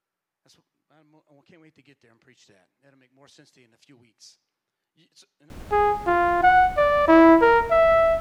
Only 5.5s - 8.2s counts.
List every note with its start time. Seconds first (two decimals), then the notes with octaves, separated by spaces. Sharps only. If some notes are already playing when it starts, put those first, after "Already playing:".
5.72 G#4
6.07 F4
6.43 F#5
6.77 D5
7.08 E4
7.42 A#4
7.71 E5